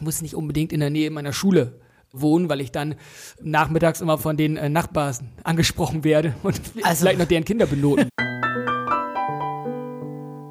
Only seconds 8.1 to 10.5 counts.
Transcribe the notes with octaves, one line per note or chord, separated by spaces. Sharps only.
B2 G6 B6
E6 A6
B3
D6 G6
D6
D4 B5 E6
G5 B5
D3
G5 B5
B3
D3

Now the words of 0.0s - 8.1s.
muss nicht unbedingt in der Nähe meiner Schule wohnen, weil ich dann nachmittags immer von den äh, Nachbarn angesprochen werde und Also- vielleicht noch deren Kinder benoten